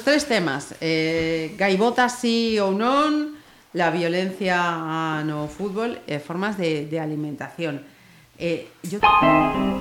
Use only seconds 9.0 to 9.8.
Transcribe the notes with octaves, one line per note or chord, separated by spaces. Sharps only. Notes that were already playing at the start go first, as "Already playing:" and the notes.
A4 G#5 C6 D#6
D#3 C4 D#4 E5 C6
G#4
G3 C4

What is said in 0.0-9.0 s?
tres temas, eh, gaivotas sí ou non, la violencia ah, no fútbol, eh, formas de, de alimentación. Eh, yo